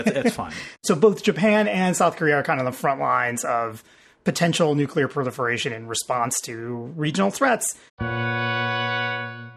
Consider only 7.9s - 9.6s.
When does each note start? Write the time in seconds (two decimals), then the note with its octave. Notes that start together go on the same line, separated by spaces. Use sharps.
8.01 A#2 B4 C#5 F#5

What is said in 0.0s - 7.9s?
that's, that's fine. so both Japan and South Korea are kind of the front lines of potential nuclear proliferation in response to regional threats.